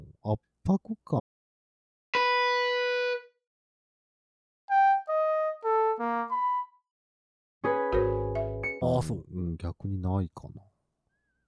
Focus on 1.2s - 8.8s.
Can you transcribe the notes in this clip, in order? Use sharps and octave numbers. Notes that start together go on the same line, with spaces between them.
B4
G5
D#5
A4
A#3
B5
C#4 G#4 B4
G#1 F#4 A#4 C5
E5
C#7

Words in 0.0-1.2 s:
圧迫感。